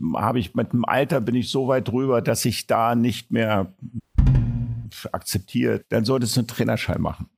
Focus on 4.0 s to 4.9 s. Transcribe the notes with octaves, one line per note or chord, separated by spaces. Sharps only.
C#3
C3
A#2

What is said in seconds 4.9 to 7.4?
akzeptiere, dann solltest du einen Trainerschein machen.